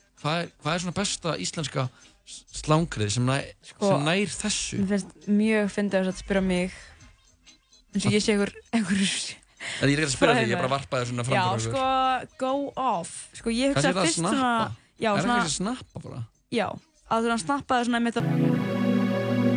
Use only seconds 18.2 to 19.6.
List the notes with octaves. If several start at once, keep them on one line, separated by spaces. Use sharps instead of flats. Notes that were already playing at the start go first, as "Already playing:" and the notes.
Already playing: C#3 E3 B3
A#2 G3 B3 C#5
C#5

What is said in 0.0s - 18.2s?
hvað er, hvað er svona besta íslenska slangrið sem, næ, Sko, sem nær þessu. Mér finnst mjög fyndið að þetta spyrja mig eins og ég sé einhver, ég er ekki að spyrja þig, ég er bara að varpa þér svona fram Já, sko, go off. Sko, ég hugsa er það að fyrst svona snappa? Er það svona kannski að snappa bara? Já, að þú snappaði svona einmitt